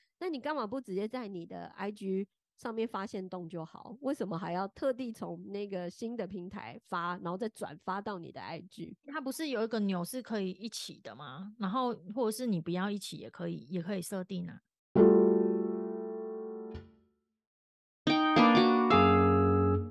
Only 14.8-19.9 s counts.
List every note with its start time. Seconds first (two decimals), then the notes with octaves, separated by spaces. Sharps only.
14.95 G3 A3 F4 F#4 A4
18.07 D#4 G5
18.36 A#3 D4 B4
18.55 F#4 D6
18.90 F#2 G#4 F5 E6